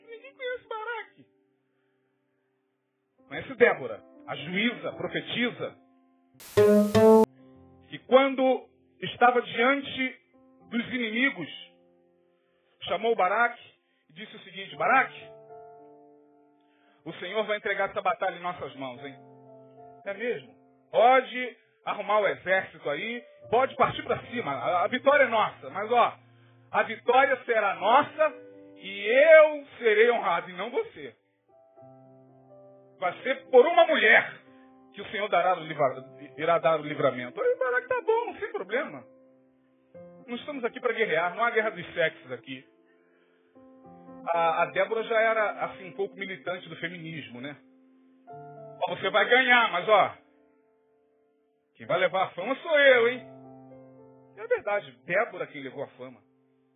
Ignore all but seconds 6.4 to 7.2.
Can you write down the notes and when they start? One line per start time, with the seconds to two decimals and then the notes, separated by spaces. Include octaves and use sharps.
6.57 G#3
6.95 A3